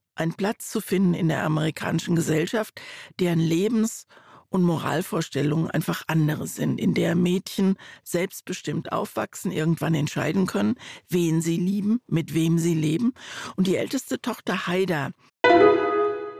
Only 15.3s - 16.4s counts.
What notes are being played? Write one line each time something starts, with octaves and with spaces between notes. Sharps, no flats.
B4
F4
E4
G#4